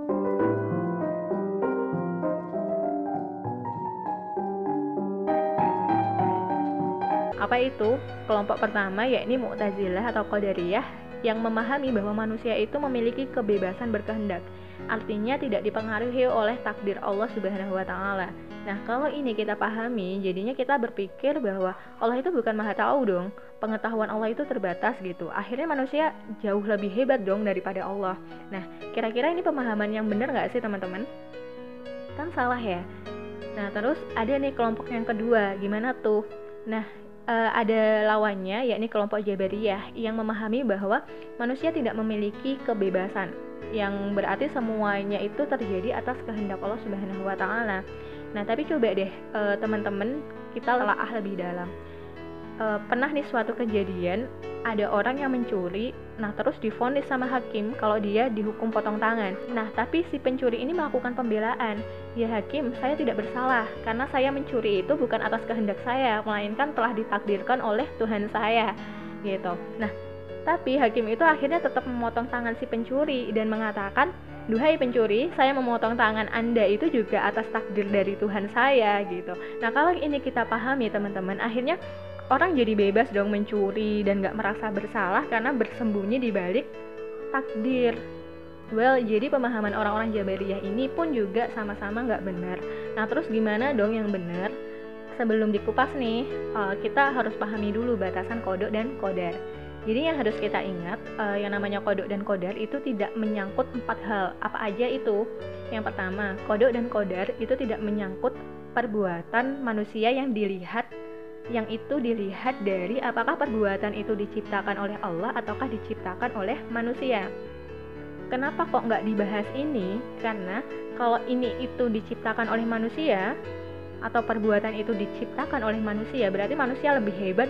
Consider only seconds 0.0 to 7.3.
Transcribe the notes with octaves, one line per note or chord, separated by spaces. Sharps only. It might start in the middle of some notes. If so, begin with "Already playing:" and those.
Already playing: D4
G3 C5
B4
A2 B4
F3
D#4
G3
C4 A#4
F3
D#4 C5
D#5
G3 E5
E5
D4 F5
G5
F#3 F#5
B2 G#5
A#5
F#3
A5
D#4 G#5
G3 G5
D3 G#5
G3
D#4 G5
F#3 G#5
A2 G5
F#3 F#5
D4 G5
F#3
G5
D#4 G#5